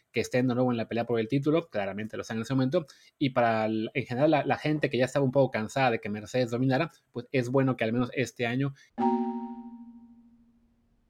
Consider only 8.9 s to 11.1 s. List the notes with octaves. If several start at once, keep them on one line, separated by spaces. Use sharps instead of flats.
A#3 B3 F#4 G5 A#5